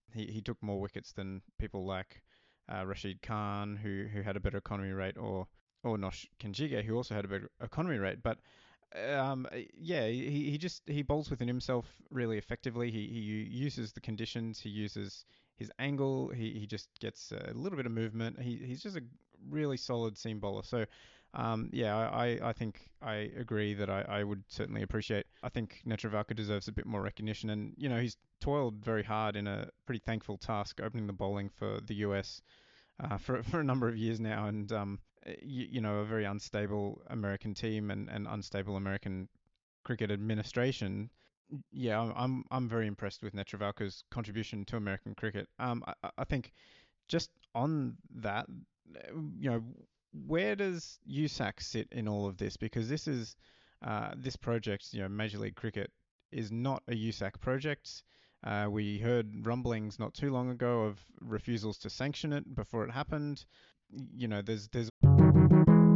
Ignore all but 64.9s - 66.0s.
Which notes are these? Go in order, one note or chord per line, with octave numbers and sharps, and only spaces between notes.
F#2 C#3
D#3 F#3
D#3 F#3
D#3 F#3
E3 G#3